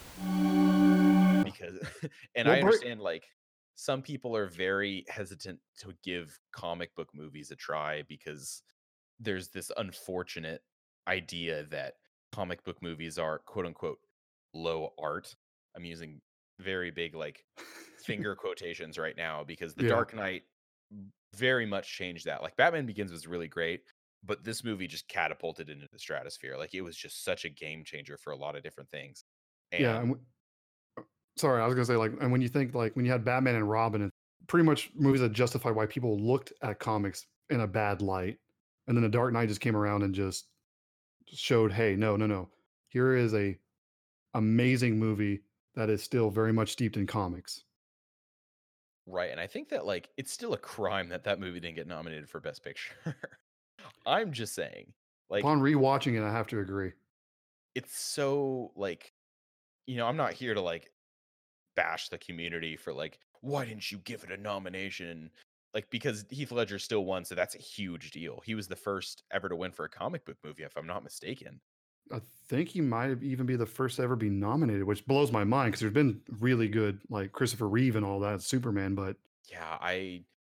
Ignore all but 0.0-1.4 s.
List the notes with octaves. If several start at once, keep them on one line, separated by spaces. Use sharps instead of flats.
F#3 D4 G5 C#6 F#6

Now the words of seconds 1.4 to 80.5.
Because and Well, I Bert- understand like some people are very hesitant to give comic book movies a try because there's this unfortunate idea that comic book movies are quote unquote low art. I'm using very big like finger quotations right now because the Yeah. Dark Knight very much changed that. Like Batman Begins was really great, but this movie just catapulted into the stratosphere. Like it was just such a game changer for a lot of different things. yeah. And w- uh, sorry, I was gonna say like, and when you think like when you had Batman and Robin, and pretty much movies that justify why people looked at comics in a bad light, and then the Dark Knight just came around and just showed, hey, no, no, no, here is a amazing movie that is still very much steeped in comics. Right. And I think that like it's still a crime that that movie didn't get nominated for Best Picture. I'm just saying, like Upon rewatching it, I have to agree. it's so like you know i'm not here to like bash the community for like why didn't you give it a nomination like because heath ledger still won so that's a huge deal. He was the first ever to win for a comic book movie if i'm not mistaken. I think he might have even be the first to ever be nominated, which blows my mind because there's been really good like Christopher Reeve and all that Superman, but yeah i